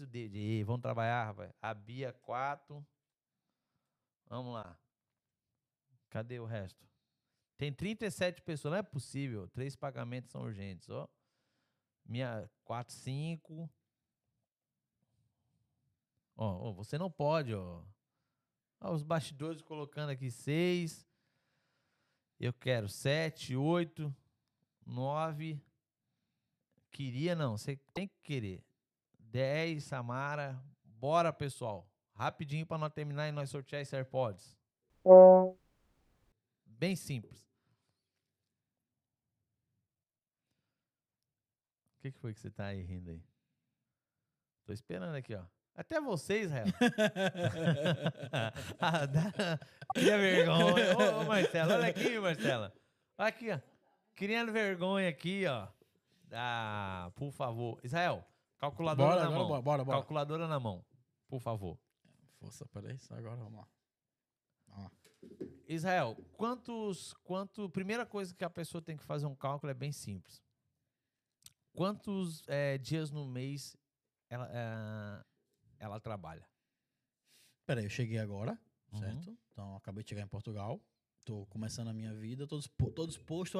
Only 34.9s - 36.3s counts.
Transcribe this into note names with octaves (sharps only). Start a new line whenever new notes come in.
F#3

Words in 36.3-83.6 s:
Bem simples. O que, que foi que você tá aí rindo aí? Tô esperando aqui, ó. Até você, Israel. ah, dá... Cria vergonha. Ô, ô, Marcela, olha aqui, Marcela. Aqui, ó. Criando vergonha aqui, ó. Ah, por favor. Israel, calculadora Bora, na agora mão. bora, bora, bora. Calculadora na mão. Por favor. Força, peraí, só agora, vamos lá. Vamos lá. Israel, quantos, quanto, primeira coisa que a pessoa tem que fazer um cálculo é bem simples. Quantos é, dias no mês ela, é, ela trabalha? Peraí, eu cheguei agora, Uhum. certo? Então, acabei de chegar em Portugal. Tô começando a minha vida. Tô, dispo- tô disposto